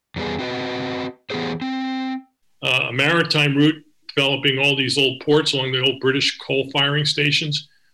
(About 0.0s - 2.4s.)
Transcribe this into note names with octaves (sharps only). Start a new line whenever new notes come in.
E2 G3 B3 G#4
C4 F#4 B4 D#5
E3 B3 C4 G4 G#4 C5
C4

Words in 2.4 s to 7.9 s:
uh, a maritime route developing all these old ports along the old British coal firing stations.